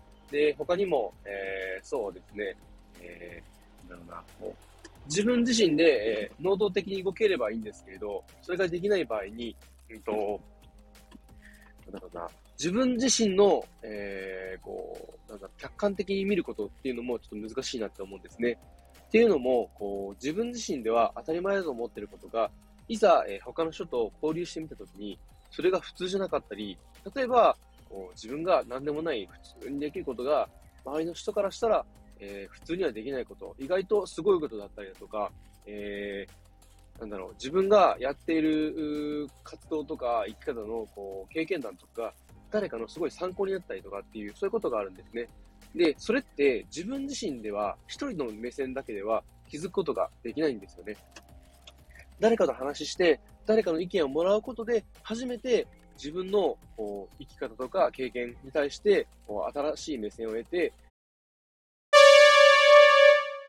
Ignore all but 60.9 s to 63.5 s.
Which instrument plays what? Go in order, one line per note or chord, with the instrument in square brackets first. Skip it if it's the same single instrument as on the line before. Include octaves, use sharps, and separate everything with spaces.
[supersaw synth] C#5 D5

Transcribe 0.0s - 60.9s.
で、他にも、えー、そうですね、えー、なんだろうな、こう、自分自身で、えー、能動的に動ければいいんですけれど、それができない場合に、うんと、なんだろうな、自分自身の、えー、こう、なんだ、客観的に見ることっていうのもちょっと難しいなって思うんですね。っていうのも、こう、自分自身では当たり前だと思ってることが、いざ、えー、他の人と交流してみたときに、それが普通じゃなかったり、例えば、こう、自分が何でもない普通にできることが、周りの人からしたらえー、普通にはできないこと、意外とすごいことだったりだとか、えー、なんだろう、自分がやっている活動とか生き方のこう経験談とか、誰かのすごい参考になったりとかっていう、そういうことがあるんですね。で、それって自分自身では、一人の目線だけでは気づくことができないんですよね。誰かと話して、誰かの意見をもらうことで、初めて自分のこう生き方とか経験に対して新しい目線を得て、